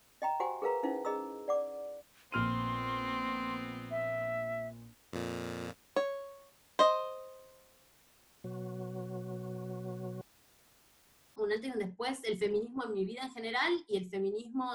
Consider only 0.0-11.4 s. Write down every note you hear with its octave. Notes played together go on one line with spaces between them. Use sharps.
D#5 G5 A#5
F#4 G4 C5 F#5 G#5
G#4 A#4 B4 F5 A#5
C#4 D#4 E4 C5 F5
G#4 D#5 A#5 E6
D5 F#5 D6
A#1 B3 C4 C6 F6 D#7
E5
F2 A#2
C#5
C5 D#5
B2 F#3